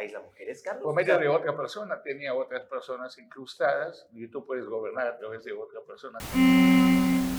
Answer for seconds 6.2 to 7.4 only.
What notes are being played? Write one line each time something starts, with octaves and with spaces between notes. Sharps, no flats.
F#3 C4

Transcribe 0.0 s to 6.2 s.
Isla Mujeres, Carlos. Por medio de otra persona, tenía otras personas incrustadas y tú puedes gobernar a través de otra persona